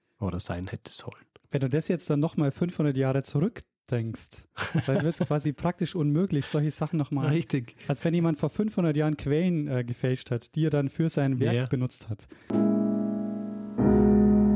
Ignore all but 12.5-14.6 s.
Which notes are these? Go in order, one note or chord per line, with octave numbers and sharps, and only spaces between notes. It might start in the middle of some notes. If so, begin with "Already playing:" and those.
Already playing: A#2 G#3 C#4 E4
C#2 B2 G#3 D#4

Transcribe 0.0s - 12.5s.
Oder sein hätte sollen. wenn du das jetzt dann noch mal 500 Jahre zurückdenkst, dann wird es quasi praktisch unmöglich, solche Sachen noch mal Richtig. Als wenn jemand vor 500 Jahren Quellen äh, gefälscht hat, die er dann für sein Werk Ja. benutzt hat.